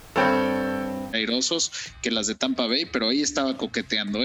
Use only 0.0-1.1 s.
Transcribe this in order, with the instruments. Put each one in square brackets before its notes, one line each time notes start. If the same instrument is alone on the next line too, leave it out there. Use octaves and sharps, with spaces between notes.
[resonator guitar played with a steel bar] G2 C4 [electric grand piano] A4 C#5 G5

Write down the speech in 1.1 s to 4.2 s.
airosos que las de Tampa Bay, pero ahí estaba coqueteando,